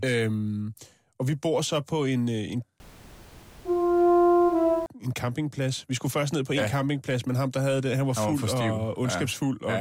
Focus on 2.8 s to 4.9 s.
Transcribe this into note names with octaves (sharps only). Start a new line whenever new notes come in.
F4
E4